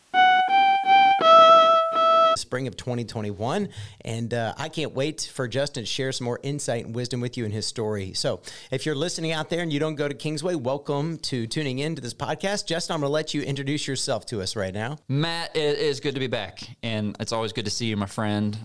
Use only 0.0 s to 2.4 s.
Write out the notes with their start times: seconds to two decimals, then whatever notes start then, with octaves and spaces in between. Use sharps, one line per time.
0.15 F#5
0.50 G5
0.86 G5
1.22 E5
1.93 E5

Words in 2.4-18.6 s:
spring of 2021. And uh, I can't wait for Justin to share some more insight and wisdom with you in his story. So, if you're listening out there and you don't go to Kingsway, welcome to tuning in to this podcast. Justin, I'm going to let you introduce yourself to us right now. Matt, it is good to be back. And it's always good to see you, my friend.